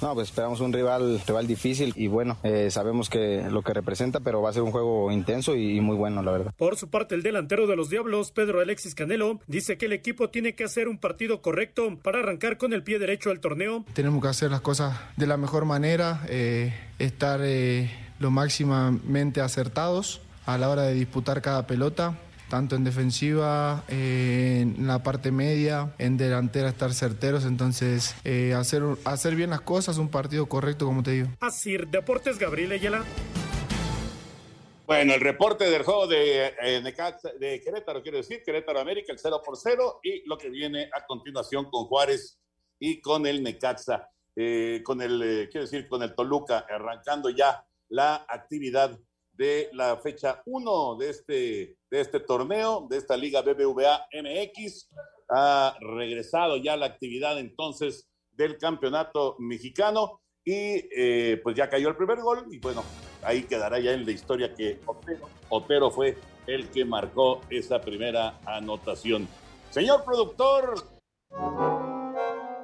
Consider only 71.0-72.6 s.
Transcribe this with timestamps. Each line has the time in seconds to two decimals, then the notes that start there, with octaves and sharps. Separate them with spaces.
71.33 E2 D3 F#3 C#5
71.55 D#3 C4 C#4 E4 G4 B4
71.73 C4
72.15 A#4 C5 C#5 F5 G5
72.38 B3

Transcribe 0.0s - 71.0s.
No, pues esperamos un rival, rival difícil y bueno, eh, sabemos que lo que representa, pero va a ser un juego intenso y y muy bueno, la verdad. Por su parte, el delantero de los Diablos, Pedro Alexis Canelo, dice que el equipo tiene que hacer un partido correcto para arrancar con el pie derecho al torneo. Tenemos que hacer las cosas de la mejor manera, eh, estar eh, lo máximamente acertados a la hora de disputar cada pelota tanto en defensiva, eh, en la parte media, en delantera estar certeros, entonces eh, hacer, hacer bien las cosas, un partido correcto como te digo. Así, Deportes Gabriel Ayala. Bueno, el reporte del juego de, eh, de Querétaro, quiero decir, Querétaro América, el 0 por 0, y lo que viene a continuación con Juárez y con el Necaxa, eh, con el, eh, quiero decir, con el Toluca, arrancando ya la actividad de la fecha 1 de este, de este torneo, de esta Liga BBVA MX. Ha regresado ya la actividad entonces del campeonato mexicano y pues ya cayó el primer gol y bueno, ahí quedará ya en la historia que Otero, fue el que marcó esa primera anotación. Señor productor,